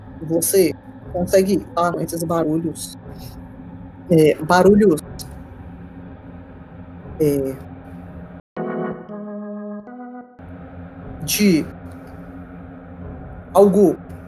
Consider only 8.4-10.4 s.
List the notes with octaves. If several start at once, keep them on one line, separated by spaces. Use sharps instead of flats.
E3 F3 G#3 A3 B3 F#4
G#3
B3